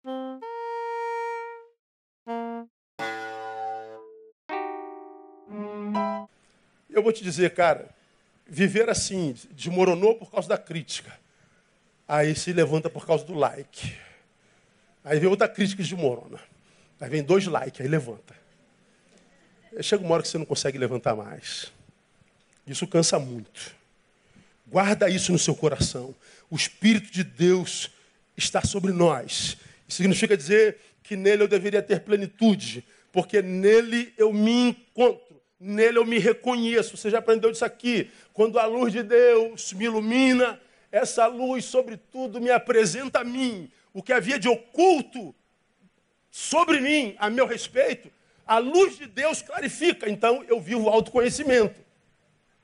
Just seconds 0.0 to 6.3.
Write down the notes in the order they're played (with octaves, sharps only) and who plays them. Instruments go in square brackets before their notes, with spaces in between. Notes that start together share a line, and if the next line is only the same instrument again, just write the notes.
[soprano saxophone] C4
A#4
A#3
[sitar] A2
[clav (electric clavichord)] D#4 F#4 G4
[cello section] G#3
[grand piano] E5 G5 B5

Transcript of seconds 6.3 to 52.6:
Eu vou te dizer, cara, viver assim, desmoronou por causa da crítica. Aí se levanta por causa do like. Aí vem outra crítica e desmorona. Aí vem dois likes, aí levanta. Aí chega uma hora que você não consegue levantar mais. Isso cansa muito. Guarda isso no seu coração. O Espírito de Deus está sobre nós. Isso significa dizer que nele eu deveria ter plenitude, porque nele eu me encontro, nele eu me reconheço. Você já aprendeu isso aqui? Quando a luz de Deus me ilumina, essa luz, sobretudo, me apresenta a mim o que havia de oculto sobre mim, a meu respeito. A luz de Deus clarifica, então eu vivo autoconhecimento.